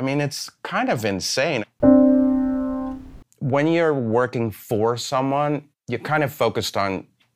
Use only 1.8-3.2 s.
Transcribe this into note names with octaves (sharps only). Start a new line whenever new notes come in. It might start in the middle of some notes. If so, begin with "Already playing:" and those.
C4 D4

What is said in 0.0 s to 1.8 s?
I mean, it's kind of insane